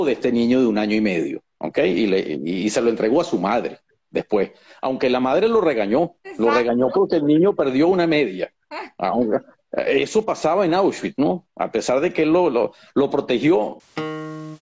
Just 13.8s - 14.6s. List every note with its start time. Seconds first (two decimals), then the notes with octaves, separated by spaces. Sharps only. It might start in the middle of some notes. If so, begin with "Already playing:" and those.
13.97 D#3